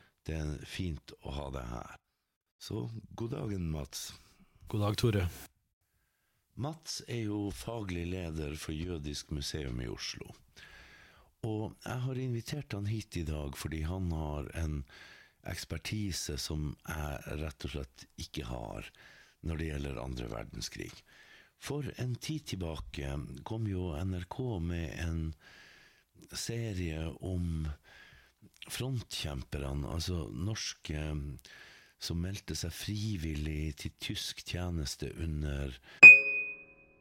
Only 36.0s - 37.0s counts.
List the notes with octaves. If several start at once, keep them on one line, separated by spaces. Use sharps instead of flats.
D#7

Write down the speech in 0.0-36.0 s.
Det er fint å ha deg her. Så god dagen, Mats. God dag, Tore. Mats er jo faglig leder for Jødisk museum i Oslo. Og jeg har invitert han hit i dag fordi han har en ekspertise som jeg rett og slett ikke har når det gjelder andre verdenskrig. For en tid tilbake kom jo NRK med en serie om frontkjemperne, altså norske som meldte seg frivillig til tysk tjeneste under